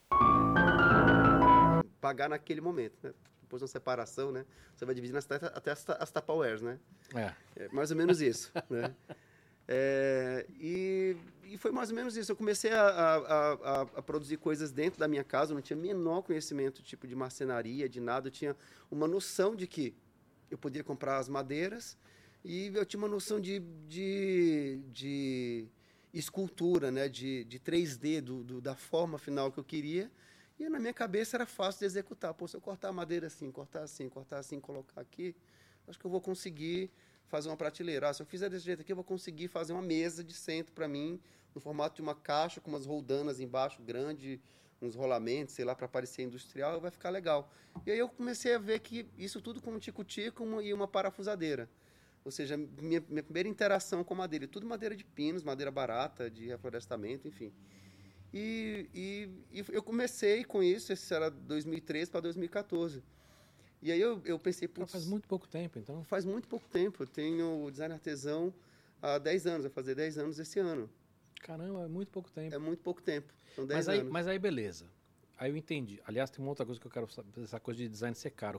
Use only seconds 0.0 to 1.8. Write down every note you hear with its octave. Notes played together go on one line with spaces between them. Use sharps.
C#6
A1 D6
F3 G6
F#6
F6
A1 E6
F#6
A1 E6
B5
E3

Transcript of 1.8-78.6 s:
pagar naquele momento, né? Depois de uma separação, né? Você vai dividindo até, até as, as Tupperwares, né? é. É mais ou menos isso, né? É, e, e foi mais ou menos isso. Eu comecei a, a- a- a produzir coisas dentro da minha casa, eu não tinha menor conhecimento tipo de marcenaria, de nada. Eu tinha uma noção de que eu podia comprar as madeiras e eu tinha uma noção de, de, de escultura, né? de, de 3D, do, do- da forma final que eu queria. E na minha cabeça era fácil de executar. Pô, se eu cortar a madeira assim, cortar assim, cortar assim, colocar aqui, acho que eu vou conseguir fazer uma prateleira. Ah, se eu fizer desse jeito aqui, eu vou conseguir fazer uma mesa de centro para mim, no formato de uma caixa, com umas roldanas embaixo, grande, uns rolamentos, sei lá, para parecer industrial, vai ficar legal. E aí eu comecei a ver que isso tudo com um tico-tico e uma parafusadeira. Ou seja, minha, minha primeira interação com madeira. Tudo madeira de pinos, madeira barata, de reflorestamento, enfim. E, e, e eu comecei com isso, esse era 2013 para 2014. E aí eu, eu pensei, putz, faz muito pouco tempo, então. faz muito pouco tempo. Eu tenho design artesão há 10 anos, vai fazer 10 anos esse ano. Caramba, é muito pouco tempo. É muito pouco tempo. São 10 Mas aí, anos. mas aí, beleza. Aí eu entendi. Aliás, tem uma outra coisa que eu quero saber, essa coisa de design ser caro,